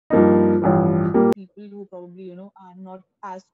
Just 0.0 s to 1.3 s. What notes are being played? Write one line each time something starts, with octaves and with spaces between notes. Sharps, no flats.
G2 F3 A#3 D#4
A1 G2 F3
A#2 G3 A#3